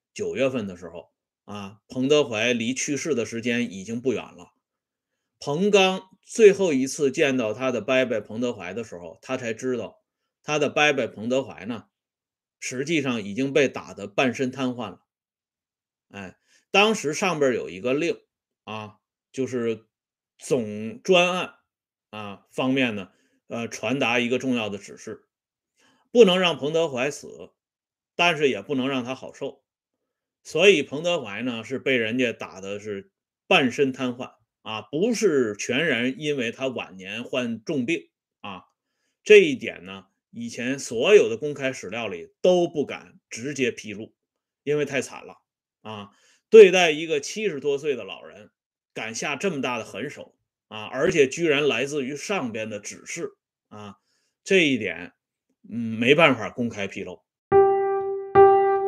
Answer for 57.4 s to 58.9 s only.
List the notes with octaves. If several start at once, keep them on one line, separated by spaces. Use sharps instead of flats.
G4
G4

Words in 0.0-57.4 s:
九月份的时候，啊，彭德怀离去世的时间已经不远了。彭刚最后一次见到他的伯伯彭德怀的时候，他才知道他的伯伯彭德怀呢，实际上已经被打得半身瘫痪了。哎，当时上边有一个令啊，就是总专案啊方面呢，呃，传达一个重要的指示，不能让彭德怀死，但是也不能让他好受。所以彭德怀呢是被人家打的是半身瘫痪啊，不是全然因为他晚年患重病啊。这一点呢，以前所有的公开史料里都不敢直接披露，因为太惨了。啊，对待一个七十多岁的老人，敢下这么大的狠手啊，而且居然来自于上边的指示啊，这一点，嗯，没办法公开披露